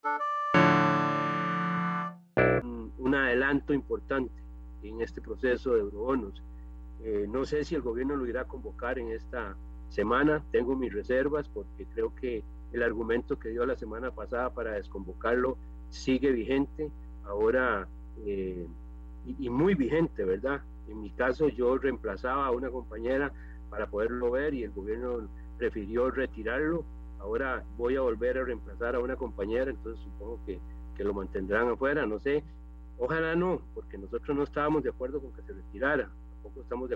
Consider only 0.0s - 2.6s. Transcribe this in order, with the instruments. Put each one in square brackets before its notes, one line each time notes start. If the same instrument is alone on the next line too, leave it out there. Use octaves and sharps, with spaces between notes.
[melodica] D4 A4
D5
[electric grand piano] A2 D3 [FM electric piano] F3 [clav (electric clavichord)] C#5
[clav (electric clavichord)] B1 D4 E4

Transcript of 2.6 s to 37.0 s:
adelanto importante en este proceso de eurobonos. Eh, no sé si el gobierno lo irá a convocar en esta semana, tengo mis reservas porque creo que el argumento que dio la semana pasada para desconvocarlo sigue vigente, ahora eh, y, y, muy vigente, ¿verdad? En mi caso yo reemplazaba a una compañera para poderlo ver y el gobierno prefirió retirarlo, ahora voy a volver a reemplazar a una compañera, entonces supongo que, que lo mantendrán afuera, no sé, Ojalá no, porque nosotros no estábamos de acuerdo con que se retirara, tampoco estamos de